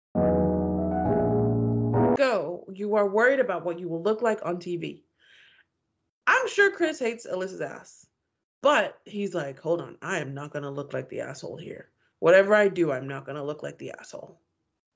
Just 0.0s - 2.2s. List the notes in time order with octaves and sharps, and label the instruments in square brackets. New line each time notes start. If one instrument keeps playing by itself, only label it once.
[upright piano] E2 D#3 F#3 D#5 F#5
E5
F#5
A#1 A#2 G#3 E5 G#5
A#2 G#3 B3 E4 F#5 A#5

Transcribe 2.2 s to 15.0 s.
go, you are worried about what you will look like on TV. I'm sure Chris hates Alyssa's ass, but he's like, hold on, I am not going to look like the asshole here. Whatever I do, I'm not going to look like the asshole.